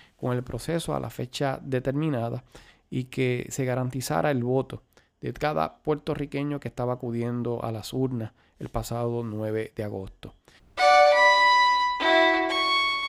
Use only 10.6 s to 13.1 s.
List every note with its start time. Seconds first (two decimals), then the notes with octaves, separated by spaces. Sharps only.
10.77 D5 F#5
11.13 B5
11.99 E4 F#4
12.49 C#6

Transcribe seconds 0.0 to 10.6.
con el proceso a la fecha determinada y que se garantizara el voto de cada puertorriqueño que estaba acudiendo a las urnas el pasado 9 de agosto.